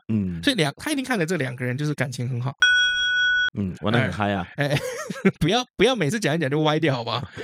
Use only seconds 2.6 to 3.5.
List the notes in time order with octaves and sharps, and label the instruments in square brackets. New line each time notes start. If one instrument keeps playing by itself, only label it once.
[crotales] F#6